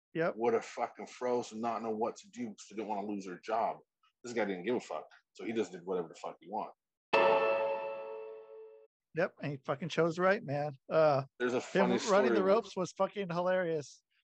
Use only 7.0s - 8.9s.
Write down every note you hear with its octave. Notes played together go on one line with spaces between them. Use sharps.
A4 C#5 E5 A5 A#5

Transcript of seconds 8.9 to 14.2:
Yep. And he fucking chose right, man. Uh There's a him funny story. running the ropes was fucking hilarious.